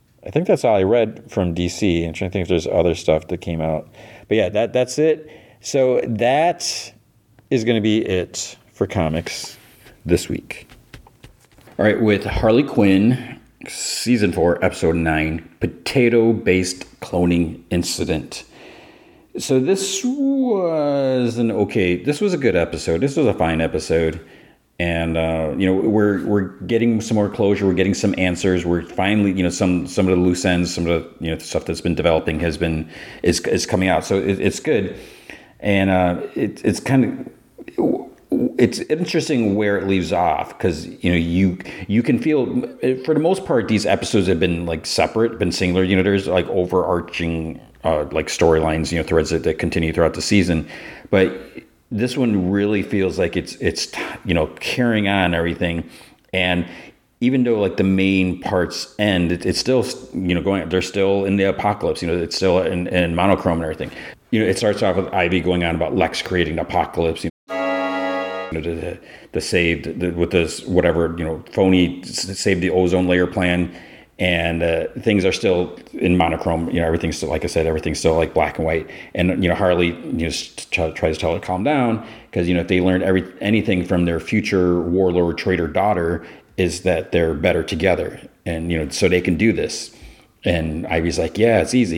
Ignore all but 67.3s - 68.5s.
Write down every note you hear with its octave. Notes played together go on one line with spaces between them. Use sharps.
G2 C#4 G#4 A#4 C#5 E5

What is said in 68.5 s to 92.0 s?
know to, to save the, with this whatever you know phony save the ozone layer plan and uh, things are still in monochrome. You know, everything's still, like I said, everything's still like black and white. And you know, Harley you know tries to tell her to calm down because you know if they learned every anything from their future warlord traitor daughter is that they're better together, and you know, so they can do this. And Ivy's like, yeah, it's easy.